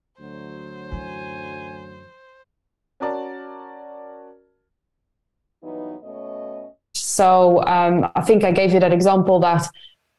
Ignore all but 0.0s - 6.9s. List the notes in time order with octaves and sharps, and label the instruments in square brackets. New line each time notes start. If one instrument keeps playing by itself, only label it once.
[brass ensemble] D2 F#3 [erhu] C5
[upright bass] F#2 E3 [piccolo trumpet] G#5
[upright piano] C#4 F#4 A#4 D5 A5
[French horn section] G2 E3 F#3 B3 D#4
B2 A3 C#4 C#5 D#5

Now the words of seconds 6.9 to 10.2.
So um, I think I gave you that example that